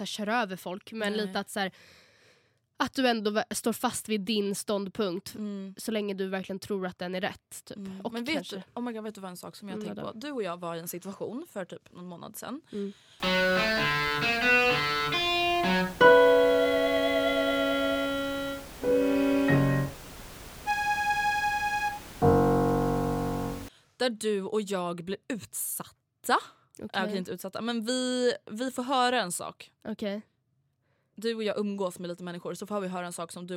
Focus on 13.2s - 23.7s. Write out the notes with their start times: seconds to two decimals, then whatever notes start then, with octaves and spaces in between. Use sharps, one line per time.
13.23 F#3
13.57 A3
13.78 D3
14.22 A#3
14.42 B3
14.71 D3
15.13 F4
15.64 F#3
16.01 C#4 B4 E5
18.83 G3 C#4 B4
19.48 F#1 A#6
20.67 G#5
22.22 F#1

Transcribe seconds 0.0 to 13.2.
här kör över folk men Nej. lite att så här, att du ändå står fast vid din ståndpunkt mm. så länge du verkligen tror att den är rätt. Typ. Mm. Och Men vet kanske, du, oh my God, vet du vad en sak som jag Mm, tänkt på? Du och jag var i en situation för typ någon månad sedan Mm.